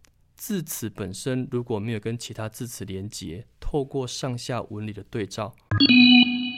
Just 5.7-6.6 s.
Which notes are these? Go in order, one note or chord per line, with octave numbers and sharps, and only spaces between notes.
G#2
C#4
B3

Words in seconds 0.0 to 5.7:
字词本身如果没有跟其他字词连接，透过上下文理的对照，